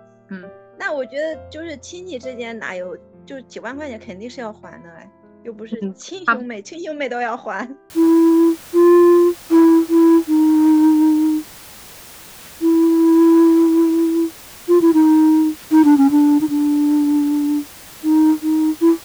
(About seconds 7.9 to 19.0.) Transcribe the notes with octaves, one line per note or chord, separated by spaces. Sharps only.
E4
F4
E4
E4
D#4
E4
F4
E4
D#4
D#4
D4
C#4
D4
D#4
D4
D#4
D#4
E4